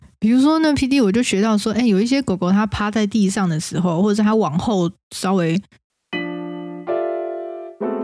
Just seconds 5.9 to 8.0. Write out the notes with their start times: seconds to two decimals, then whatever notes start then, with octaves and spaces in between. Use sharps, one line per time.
6.13 F3 D4 B6 D#7 F#7
6.87 F4 G4 A4 D5 E5
7.80 G#3 A3 B3 C4 F#4 A4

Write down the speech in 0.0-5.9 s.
比如说呢，PD 我就学到说，哎，有一些狗狗它趴在地上的时候，或者是它往后稍微